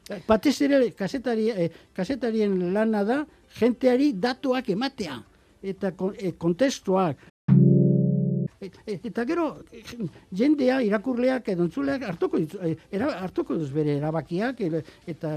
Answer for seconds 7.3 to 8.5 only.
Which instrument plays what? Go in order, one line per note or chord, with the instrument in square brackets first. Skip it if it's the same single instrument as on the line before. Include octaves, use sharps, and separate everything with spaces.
[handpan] C#3 F3 G3